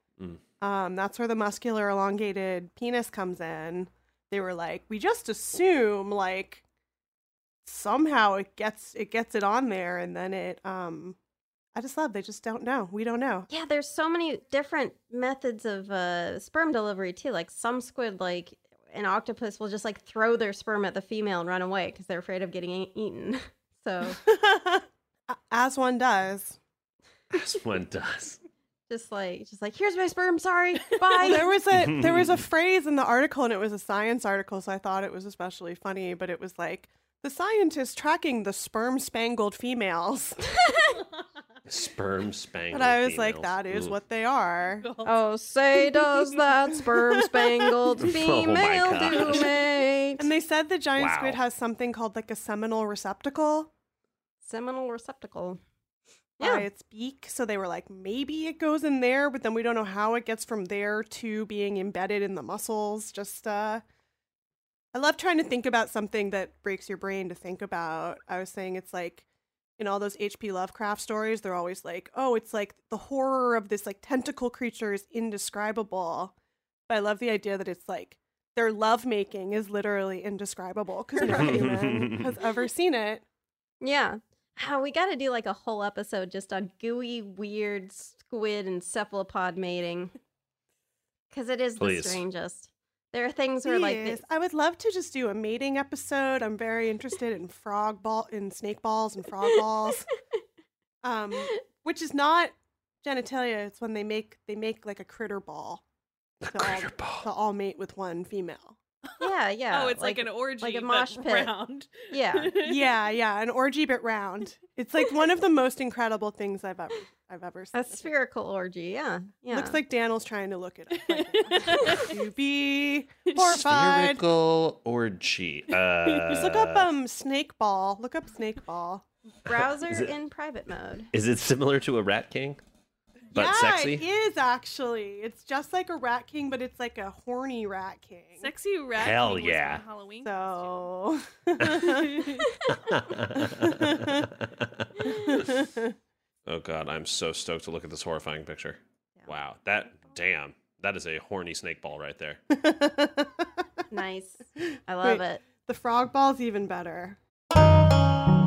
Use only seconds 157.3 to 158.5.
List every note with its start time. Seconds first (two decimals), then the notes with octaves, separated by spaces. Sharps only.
157.51 E4
157.55 F#2 D#3 F#3 D#4
157.91 C#4
158.27 D#3 F#3